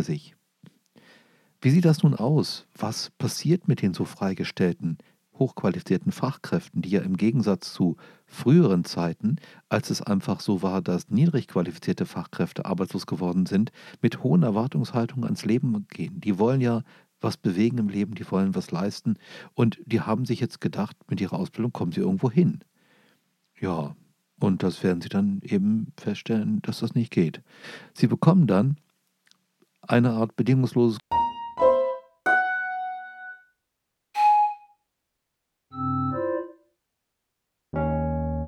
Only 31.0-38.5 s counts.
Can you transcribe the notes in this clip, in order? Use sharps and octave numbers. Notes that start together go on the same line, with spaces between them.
A#5
C5 E5 B5
F#5
G#5
G2 C#3 C4 E6
E4 F4 C5 D5
D#2 C#4